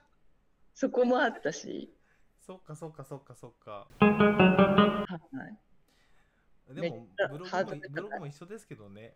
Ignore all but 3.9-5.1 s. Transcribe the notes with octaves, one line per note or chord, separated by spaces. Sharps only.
G#3
G#3
F#3
G3
G#3